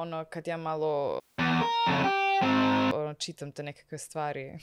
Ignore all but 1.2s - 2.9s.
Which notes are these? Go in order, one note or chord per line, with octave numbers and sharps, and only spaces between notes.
E2
A#4
F2 C#3
G4
G#2 C4